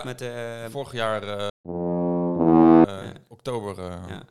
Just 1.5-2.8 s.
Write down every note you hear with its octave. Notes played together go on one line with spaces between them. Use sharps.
F2
E2